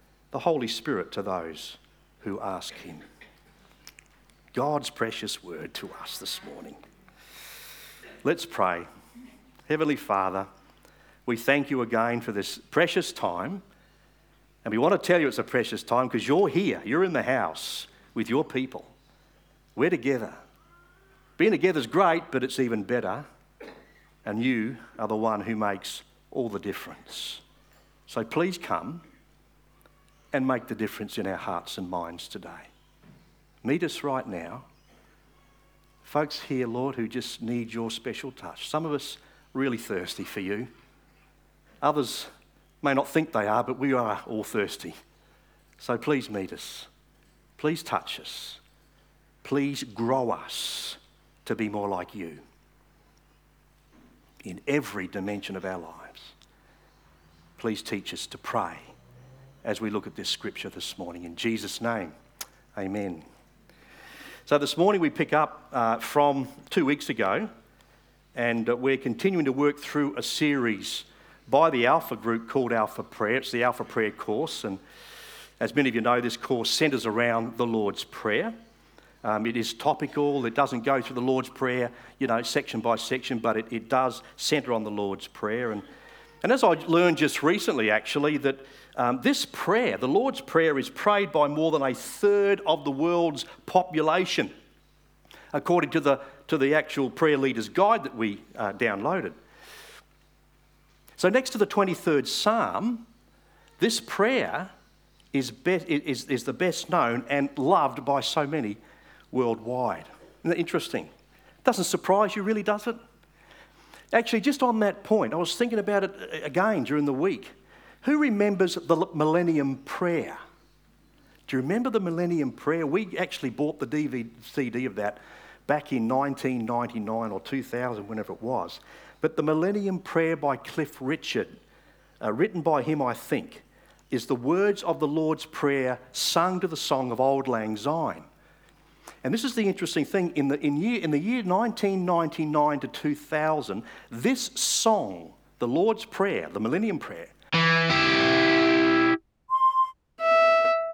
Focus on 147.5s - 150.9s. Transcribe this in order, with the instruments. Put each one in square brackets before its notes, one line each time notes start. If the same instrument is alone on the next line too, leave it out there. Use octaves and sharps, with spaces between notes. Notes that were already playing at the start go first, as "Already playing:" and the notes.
[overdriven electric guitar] E3
E4 G4
[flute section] C6
[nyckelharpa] E5